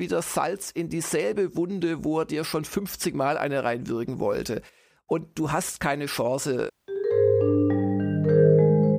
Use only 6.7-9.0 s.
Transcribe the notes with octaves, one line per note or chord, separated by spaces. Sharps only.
G4
G#4
A#4
G#2 G#4 C5
D4
G3
D#3
A#4
D#3 G#4 C5
G#3
C5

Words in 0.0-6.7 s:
wieder Salz in dieselbe Wunde, wo er dir schon 50 Mal eine reinwürgen wollte und du hast keine Chance.